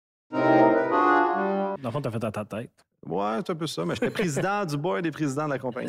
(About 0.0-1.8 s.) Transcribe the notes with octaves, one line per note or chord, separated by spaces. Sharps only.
A2 C3 C4 D#4 A#4 A#5
B4
D4 F4 F#4 G#4
G3